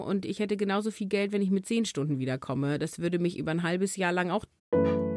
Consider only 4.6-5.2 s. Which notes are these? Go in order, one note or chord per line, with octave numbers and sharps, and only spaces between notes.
F#2 E3 A3 B4